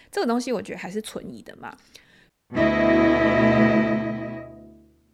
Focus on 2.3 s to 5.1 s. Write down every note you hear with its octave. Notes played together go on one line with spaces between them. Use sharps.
D2 B2 E4 D#5